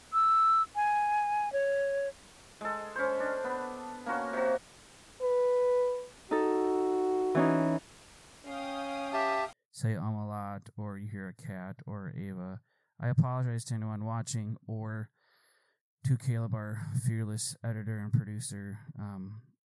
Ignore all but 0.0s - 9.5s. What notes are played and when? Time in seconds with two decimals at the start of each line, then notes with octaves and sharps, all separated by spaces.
0.13 E6
0.76 G#5
1.53 C#5
2.61 G#3 A4
2.96 C#4 C5
3.20 D4
3.44 B3
4.06 A#3 C#4 F#4 C6
4.33 C3 F#4
5.22 B4
6.31 D#4 F#4 A4
7.35 E3 C#4 D#4
8.46 C#4 F5 G5 D#6
9.13 G4 E5 A5